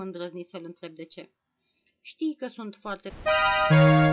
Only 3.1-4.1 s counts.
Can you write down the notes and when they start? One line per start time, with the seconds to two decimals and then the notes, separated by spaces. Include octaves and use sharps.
3.26 D#5 G5 B5 D#6 F6
3.70 D#3 C#5 F5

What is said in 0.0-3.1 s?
îndrăznit să-l întreb de ce. Știi că sunt foarte